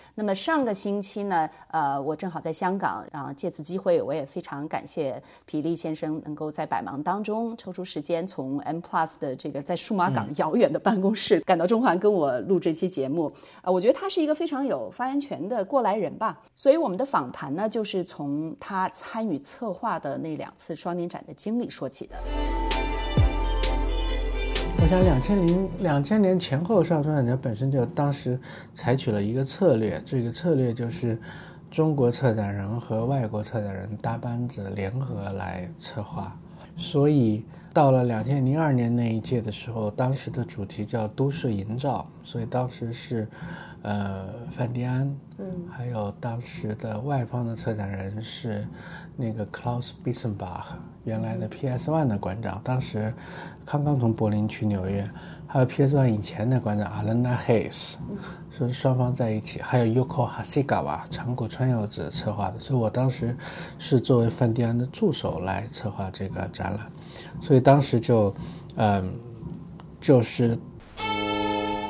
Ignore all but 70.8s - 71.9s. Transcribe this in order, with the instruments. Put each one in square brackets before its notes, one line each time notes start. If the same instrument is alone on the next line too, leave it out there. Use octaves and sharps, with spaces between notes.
[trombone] G#2 [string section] A4